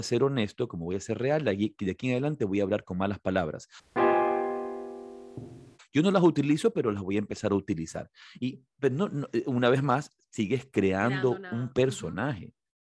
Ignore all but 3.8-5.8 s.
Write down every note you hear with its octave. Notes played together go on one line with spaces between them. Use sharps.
B3 F4 G4 C5 D#5 G#5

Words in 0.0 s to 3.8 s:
ser honesto, como voy a ser real, de aquí, de aquí en adelante voy a hablar con malas palabras.